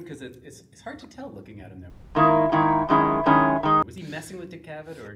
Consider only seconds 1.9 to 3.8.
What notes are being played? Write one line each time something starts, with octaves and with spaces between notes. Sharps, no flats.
G#2 D#3 A#3 E4
G#2 D#3 A#3 E4
F#2 D#3 G#3 C#4 E4
F#2 D#3 G#3 C#4 E4
D#3 G#3 D#4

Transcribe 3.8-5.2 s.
Was he messing with Dick Cavett or?